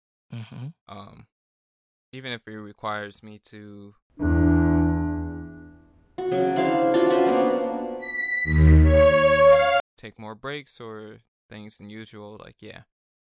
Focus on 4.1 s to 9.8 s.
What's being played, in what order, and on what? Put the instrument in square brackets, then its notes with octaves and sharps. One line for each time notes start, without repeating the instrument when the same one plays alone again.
[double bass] E2 [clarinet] D4
[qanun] F#4
C#3 F#3
D4 E4 C5 F5
D4 F4 F#4
C#4 F#4 B4 C5
A#3 B3 D4
[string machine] B6
D#2
C#5
F5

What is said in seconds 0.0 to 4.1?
Mm-hmm. Um, even if it requires me to